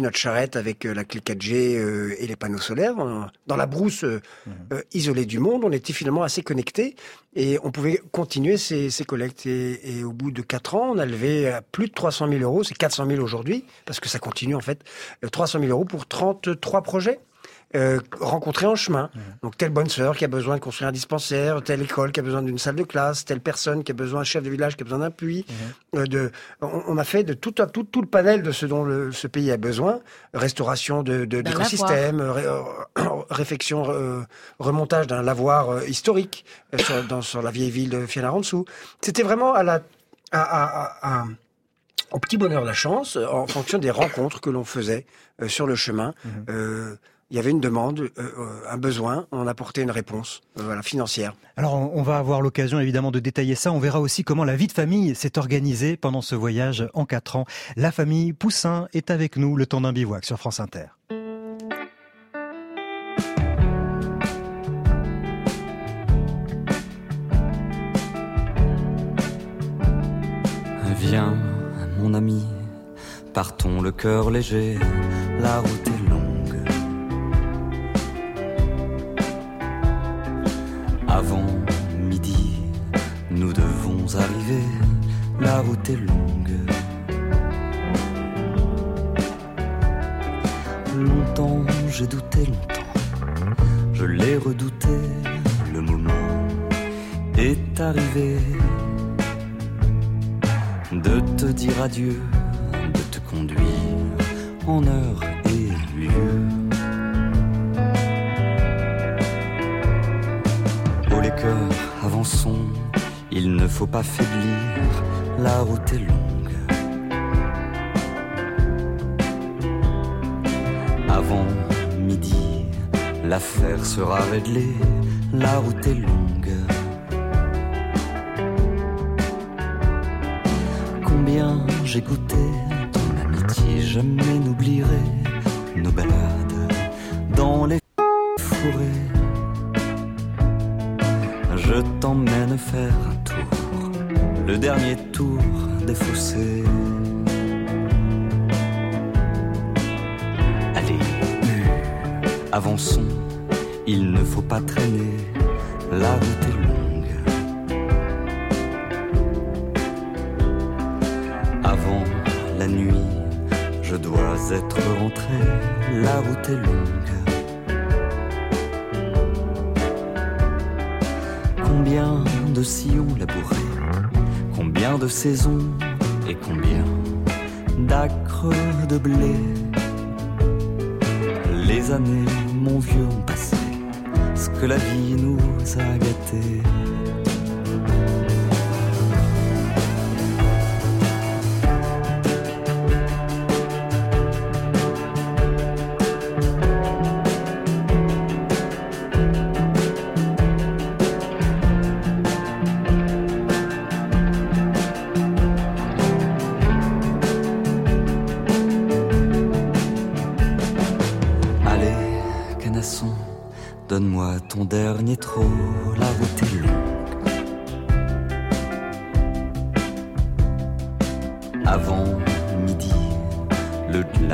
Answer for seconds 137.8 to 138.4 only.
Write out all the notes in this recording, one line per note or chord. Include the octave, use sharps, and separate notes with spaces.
G#4